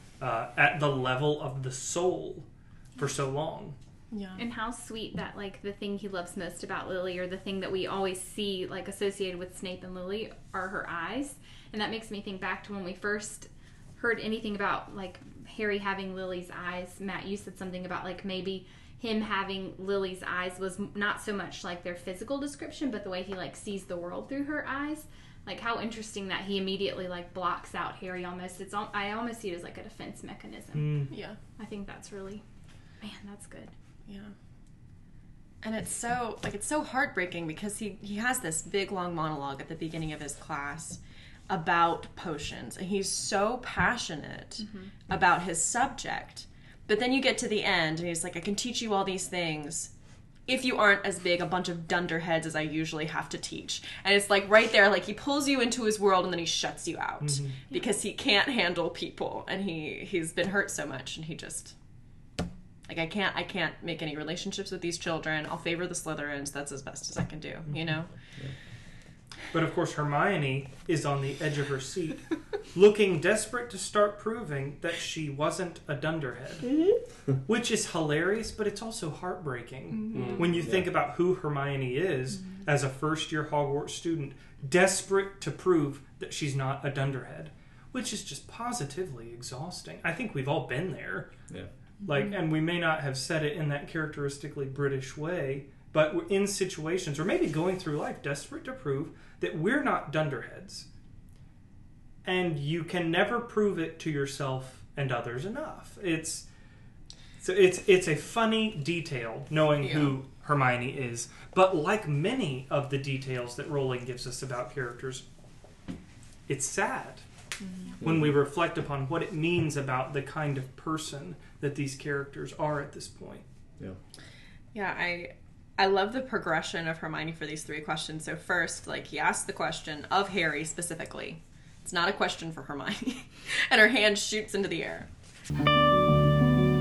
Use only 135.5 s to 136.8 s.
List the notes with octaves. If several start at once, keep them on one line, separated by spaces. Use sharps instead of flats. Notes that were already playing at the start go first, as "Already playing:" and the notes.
Already playing: D2
D3
D5
B3
F#3
D2
D3
B3
F#3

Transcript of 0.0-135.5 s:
uh, at the level of the soul for so long. Yeah. And how sweet that like the thing he loves most about Lily, or the thing that we always see like associated with Snape and Lily, are her eyes, and that makes me think back to when we first heard anything about like Harry having Lily's eyes. Matt, you said something about like maybe him having Lily's eyes was not so much like their physical description, but the way he like sees the world through her eyes. Like how interesting that he immediately like blocks out Harry almost. It's all, I almost see it as like a defense mechanism. Hmm. Yeah. I think that's really, man, that's good. Yeah. And it's so like it's so heartbreaking because he he has this big long monologue at the beginning of his class about potions and he's so passionate mm-hmm. about his subject. But then you get to the end and he's like I can teach you all these things if you aren't as big a bunch of dunderheads as I usually have to teach. And it's like right there like he pulls you into his world and then he shuts you out mm-hmm. because he can't handle people and he he's been hurt so much and he just like I can't I can't make any relationships with these children. I'll favor the Slytherins. That's as best as I can do, you mm-hmm. know. But of course, Hermione is on the edge of her seat, looking desperate to start proving that she wasn't a dunderhead. Mm-hmm. Which is hilarious, but it's also heartbreaking mm-hmm. when you think about who Hermione is mm-hmm. as a first year Hogwarts student, desperate to prove that she's not a dunderhead, which is just positively exhausting. I think we've all been there. Yeah. Like, and we may not have said it in that characteristically British way, but we're in situations, or maybe going through life, desperate to prove that we're not dunderheads. And you can never prove it to yourself and others enough. It's so it's it's a funny detail knowing who Hermione is, but like many of the details that Rowling gives us about characters, it's sad mm-hmm. when we reflect upon what it means about the kind of person that these characters are at this point. Yeah. Yeah, I I love the progression of Hermione for these three questions. So first, like he asks the question of Harry specifically. It's not a question for Hermione. and her hand shoots into the air.